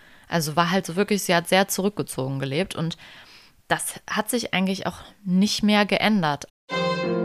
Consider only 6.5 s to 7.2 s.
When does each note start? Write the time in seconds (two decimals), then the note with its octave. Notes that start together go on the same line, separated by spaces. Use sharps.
6.71 F2 D#3 G3 C5
7.03 A2 F3 A#3 F4